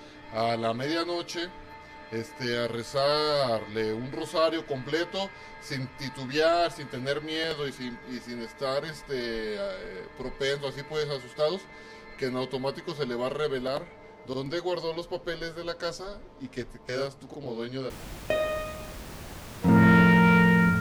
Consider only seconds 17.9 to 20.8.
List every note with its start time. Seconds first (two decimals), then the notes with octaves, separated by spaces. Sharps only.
18.30 D#5
19.64 F2 A2 A#4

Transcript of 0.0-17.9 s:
a la medianoche, este, a rezarle un rosario completo sin titubear, sin tener miedo y sin, y sin estar este, eh, propenso, así pues asustados, que en automático se le va a revelar dónde guardó los papeles de la casa y que te quedas tú como dueño de